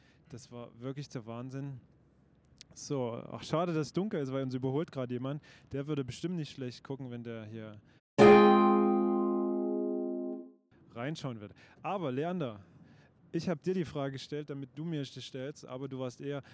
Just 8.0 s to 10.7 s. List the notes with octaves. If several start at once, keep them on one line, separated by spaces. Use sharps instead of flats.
G#3 C4 F4 G#4 G5